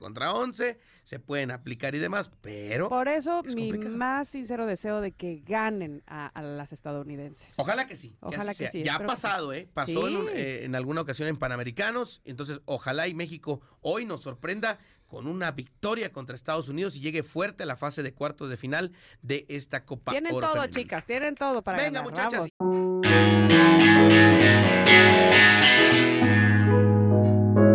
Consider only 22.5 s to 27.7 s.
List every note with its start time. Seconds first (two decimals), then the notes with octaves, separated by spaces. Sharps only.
22.60 F#3
23.05 G#2 E4 B4
23.50 F#2 E3
23.80 G#2
23.95 C#4 E4 G#4 B4
24.11 G#2
24.30 F#2
24.40 G#2 B2
24.63 F#2
24.85 G#2 G#3 C#4 F#4
25.08 F#2
25.31 G#2 G#3
25.61 B2
25.77 E4 G#4
25.91 B2
26.21 G#2 B3
26.66 G#4 B4
27.11 B2
27.56 G#3 E4 C#5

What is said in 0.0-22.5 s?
contra 11, se pueden aplicar y demás, pero Por eso Es mi complicado. más sincero deseo de que ganen a, a las estadounidenses. ojalá que sí. Ojalá que sí, Ya ha pasado, ¿eh? Pasó Sí. en, un- eh, en alguna ocasión en Panamericanos, entonces ojalá y México hoy nos sorprenda con una victoria contra Estados Unidos y llegue fuerte a la fase de cuartos de final de esta Copa Tienen Oro todo, chicas, tienen todo para Venga, ganar. muchachas, Vamos,